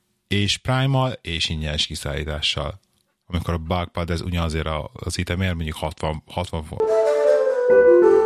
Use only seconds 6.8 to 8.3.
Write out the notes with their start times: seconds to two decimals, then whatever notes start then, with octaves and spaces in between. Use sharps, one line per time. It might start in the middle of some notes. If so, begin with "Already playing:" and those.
Already playing: A4
6.89 E5
7.05 D5
7.27 C5
7.48 B4
7.70 G4 B4
7.86 F4
8.02 G4 A4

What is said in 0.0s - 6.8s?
és Prime-mal, és ingyenes kiszállítással. Amikor a Bugpad, ez ugyanazért az itemért, mondjuk 60, 60